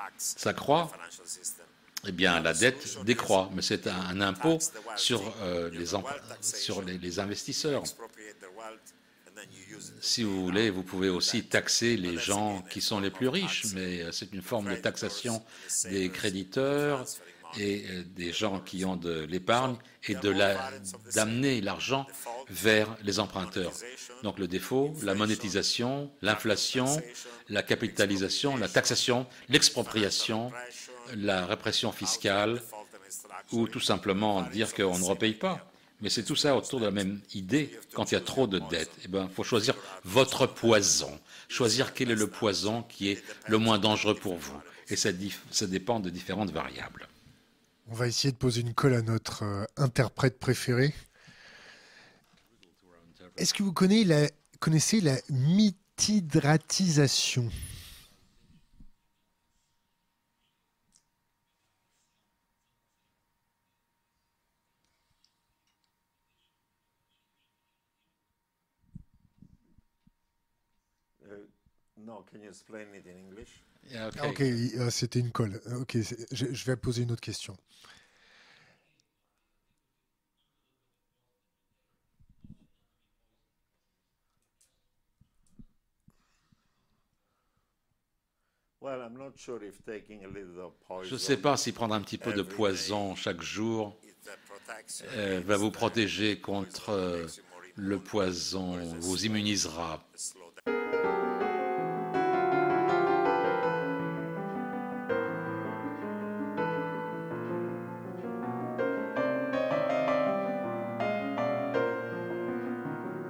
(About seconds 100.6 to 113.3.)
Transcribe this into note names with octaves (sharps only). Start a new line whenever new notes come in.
B3 G#4 A#4
D#4
A#4
F#3 G4 A4
B3
A3 F#4 G#4
C4
E3
A3
D3 E4 F#4
F#3 F4
D3 F4
F#3 E4 F#4
F3 F4 G4
D4 F4 G4
D4 A4 B4
F3 A#4 C5
E3 A4 B4
C#4
E3
E3
G3
B3
B3
B3
A2 A#4 C5
E3
A2
A3
D4
G#3
G#3
D4
E3 A4 B4
D4
A3
E3
A#2
F3
F3
F3
F#3
A#3
B2
D#4
C#4 A#4 C5
A3
C3 C5 D5
C#4
C4 C#5 D#5
D#3 D5 E5
C3 D#5 F5
C4 D5 E5
G3
B3
A#2
A#2
G#3 D#5 F5
C#4
B2 D5 E5
C#4
A#2 A#4 C5
A#2
F3
A#2
B3
B3
D#3
F#3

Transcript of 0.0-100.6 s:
s'accroît, eh bien la dette décroît, mais c'est un, impôt sur, euh, les, sur les, investisseurs. Si vous voulez, vous pouvez aussi taxer les gens qui sont les plus riches, mais euh, c'est une forme de taxation des créditeurs et euh, des gens qui ont de l'épargne et d'amener l'argent vers les emprunteurs. Donc le défaut, la monétisation, l'inflation, la capitalisation, la taxation, l'expropriation, la répression fiscale, ou tout simplement dire qu'on ne repaye pas. Mais c'est tout ça autour de la même idée. Quand il y a trop de dettes, eh ben, faut choisir votre poison, choisir quel est le poison qui est le moins dangereux pour vous. Et ça, dépend de différentes variables. On va essayer de poser une colle à notre euh, interprète préféré. Est-ce que vous connaissez la, connaissez uh, No, can you explain it in English? ok, euh, c'était une colle. Euh, ok, je, vais poser une autre question. Je ne sais pas si prendre un petit peu de poison chaque jour euh, va vous protéger contre le poison, vous immunisera,